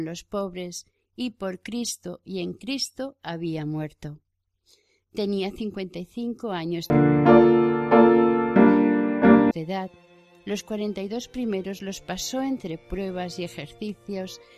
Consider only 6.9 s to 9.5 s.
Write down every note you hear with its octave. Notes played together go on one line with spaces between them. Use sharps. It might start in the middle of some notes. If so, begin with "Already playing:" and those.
Already playing: D3 F3 A#3 D4
A#3 F4 A4 D5
A#3 F4 A4 D5
G3 A#3 D4
G3 A#3 D4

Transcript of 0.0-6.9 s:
los pobres, y por Cristo y en Cristo había muerto. Tenía cincuenta y cinco años